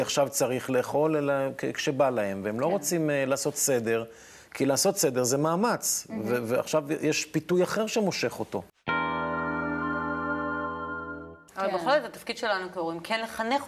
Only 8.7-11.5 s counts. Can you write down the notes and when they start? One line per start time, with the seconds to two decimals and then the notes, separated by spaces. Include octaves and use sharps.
8.88 E2 D4 A#4 C6 F6
9.80 C6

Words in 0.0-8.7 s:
עכשיו צריך לאכול, אלא כשבא להם. והם לא רוצים uh, לעשות סדר. כי לעשות סדר זה מאמץ, ועכשיו יש פיתוי אחר שמושך אותו.